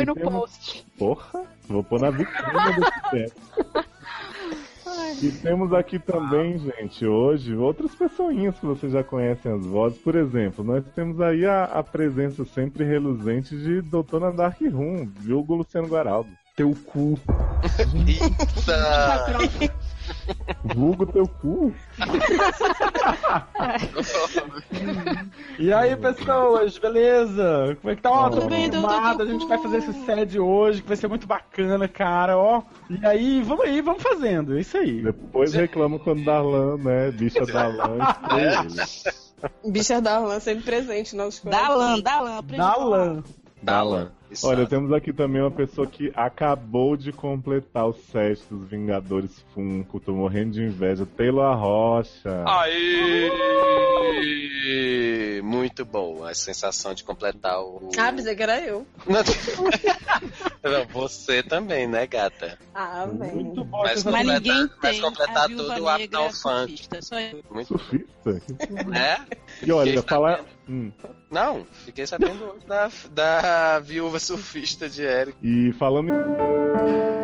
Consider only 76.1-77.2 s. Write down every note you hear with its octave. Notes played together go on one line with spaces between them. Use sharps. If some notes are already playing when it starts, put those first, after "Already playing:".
Already playing: D4
A4
A3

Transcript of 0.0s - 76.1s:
E no post. Porra, vou pôr na vitrine desse E temos aqui também, gente, hoje, outras pessoinhas que vocês já conhecem as vozes. Por exemplo, nós temos aí a, a presença sempre reluzente de Doutora Dark Room, Vilgo Luciano Guaraldo. Teu cu. Eita! Vulgo teu cu. E aí, pessoas, beleza? Como é que tá? Ó, tô bem, bem, tudo A gente vai fazer esse SED hoje, que vai ser muito bacana, cara, ó. E aí, vamos aí, vamos fazendo, é isso aí. Depois reclama quando Darlan, né? Bicha Darlan. estreia. Bicha Darlan sempre presente nos Dalan, Dalan, aprendi a Dalan. Dalan. Olha, temos aqui também uma pessoa que acabou de completar o set dos Vingadores Funko. Tô morrendo de inveja. Taylor Rocha. Aí! Muito bom a sensação de completar o. Ah, pensei que era eu. Não, você também, né, gata? Ah, bem. Muito bom. Mas, Mas ninguém mas tem completar a Viúva tudo o Uptown Funk. só eu. Muito Surfista? É? E olha, Fiquei falar. Hum. Não, fiquei sabendo hoje da, da viúva surfista de Eric. E falando